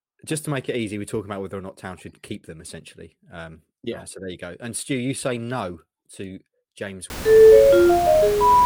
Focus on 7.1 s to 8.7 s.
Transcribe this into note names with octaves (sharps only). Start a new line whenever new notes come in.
A4
A4
C#5
F4
F5
D#5
G#4
B5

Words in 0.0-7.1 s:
Just to make it easy, we're talking about whether or not Town should keep them, essentially. Um, Yeah. uh, so there you go. And Stu, you say no to James